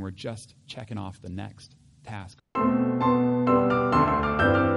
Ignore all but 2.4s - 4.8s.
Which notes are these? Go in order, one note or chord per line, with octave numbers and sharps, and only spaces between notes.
B2 A3 C4 C6 E6
B2 B3 A5 C6
B2 G3 B3 C6 E6
D6 F6
D2 D3 A3 C6 E6
C6 E6
D6 F6
G2 E3 G3 C4 E6 G6
D6 F6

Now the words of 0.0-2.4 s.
we're just checking off the next task